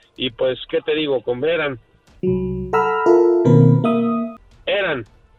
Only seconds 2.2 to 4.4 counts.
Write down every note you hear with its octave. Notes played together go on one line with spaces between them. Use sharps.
C2 F#3
A4 F#5 A#5 B5 E6 F6
F4 A4 A#4 E5
B2 D#3 A#3 C4 A#4 B4
A#3 E5 D#6